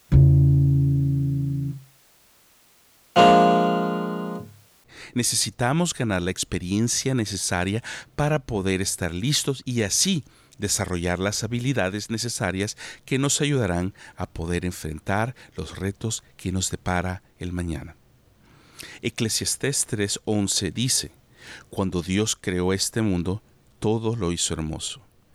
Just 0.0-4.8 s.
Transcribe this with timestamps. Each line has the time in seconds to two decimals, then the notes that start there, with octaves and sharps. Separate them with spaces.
0.12 E2 C#3
3.16 F3 G#3 A#3 D4